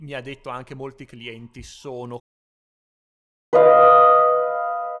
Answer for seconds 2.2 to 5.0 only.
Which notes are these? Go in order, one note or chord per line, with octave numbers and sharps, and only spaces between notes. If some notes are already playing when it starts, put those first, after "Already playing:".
B4 D#5 F5